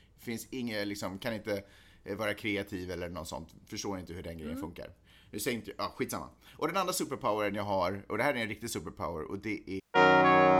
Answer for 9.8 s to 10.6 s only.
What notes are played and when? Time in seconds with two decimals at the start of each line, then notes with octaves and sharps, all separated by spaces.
9.94 F#2 D#3 F#3 A#4
10.23 C#5